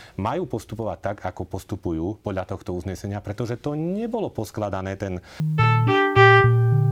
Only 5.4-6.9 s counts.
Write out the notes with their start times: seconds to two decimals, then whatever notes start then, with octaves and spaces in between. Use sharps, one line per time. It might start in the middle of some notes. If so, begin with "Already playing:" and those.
Already playing: D#3
5.58 A#2 A4
5.87 D4 G4
6.16 A#2 G4
6.44 A#2
6.72 D3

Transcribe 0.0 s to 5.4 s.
majú postupovať tak, ako postupujú podľa tohto uznesenia, pretože to nebolo poskladané, ten,